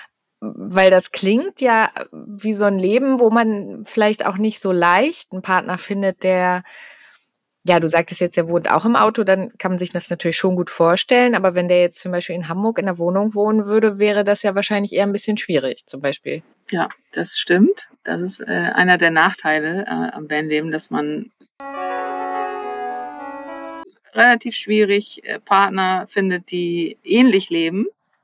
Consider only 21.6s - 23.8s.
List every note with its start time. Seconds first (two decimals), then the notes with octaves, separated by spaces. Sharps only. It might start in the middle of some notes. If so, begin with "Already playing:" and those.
Already playing: C#4
21.73 D5
21.77 F#4 C#5
21.90 B4
21.97 A4
22.04 C#4 G#4
22.19 A4
22.34 G#4 A4
22.47 G#4
22.62 B3
22.90 D4
23.18 C#4
23.47 E4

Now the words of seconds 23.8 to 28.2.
relativ schwierig äh, Partner findet, die ähnlich leben,